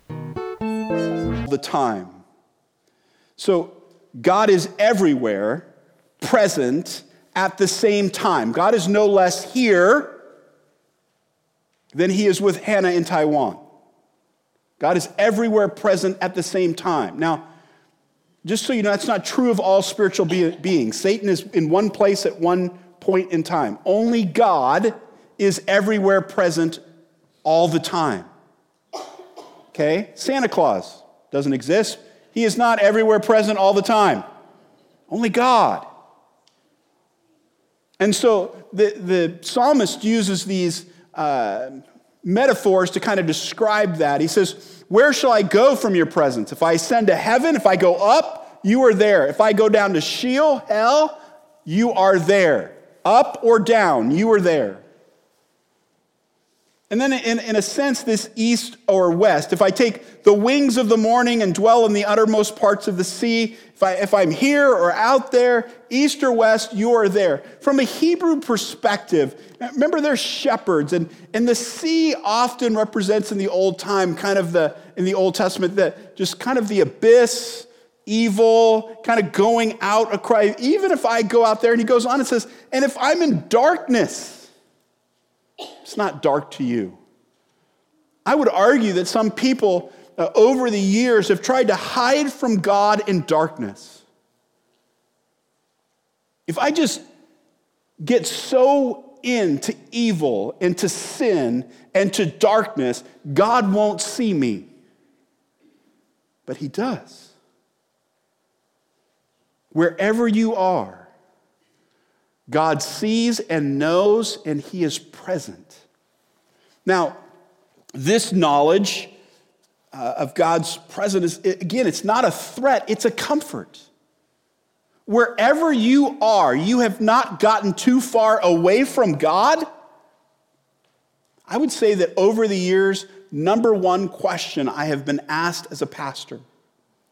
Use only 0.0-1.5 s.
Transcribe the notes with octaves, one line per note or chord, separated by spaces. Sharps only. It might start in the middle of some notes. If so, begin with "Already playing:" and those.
B2 D#3
F#4 A4
A3 A5
E3 A4 C5 D#5
F5
C2 B2 A#3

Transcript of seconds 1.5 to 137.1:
the time. So God is everywhere present at the same time. God is no less here than he is with Hannah in Taiwan. God is everywhere present at the same time. Now, just so you know, that's not true of all spiritual be- beings. Satan is in one place at one point in time. Only God is everywhere present all the time. Okay? Santa Claus doesn't exist. He is not everywhere present all the time. Only God. And so the, the psalmist uses these uh, metaphors to kind of describe that. He says, Where shall I go from your presence? If I ascend to heaven, if I go up, you are there. If I go down to Sheol, hell, you are there. Up or down, you are there. And then, in, in a sense, this east or west, if I take the wings of the morning and dwell in the uttermost parts of the sea, if, I, if I'm here or out there, east or west, you are there. From a Hebrew perspective, remember they're shepherds, and, and the sea often represents in the Old Time, kind of the, in the Old Testament, that just kind of the abyss, evil, kind of going out across. Even if I go out there, and he goes on and says, and if I'm in darkness, it's not dark to you. I would argue that some people uh, over the years have tried to hide from God in darkness. If I just get so into evil, into sin, and to darkness, God won't see me. But He does. Wherever you are, God sees and knows, and He is present. Now, this knowledge uh, of God's presence, again, it's not a threat, it's a comfort. Wherever you are, you have not gotten too far away from God. I would say that over the years, number one question I have been asked as a pastor.